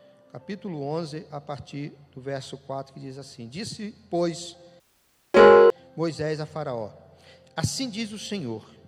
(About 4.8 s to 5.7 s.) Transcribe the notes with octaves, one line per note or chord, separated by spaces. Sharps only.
G#3 C#4 F#4 A#4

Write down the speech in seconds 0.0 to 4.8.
capítulo 11, a partir do verso 4, que diz assim: Disse, pois,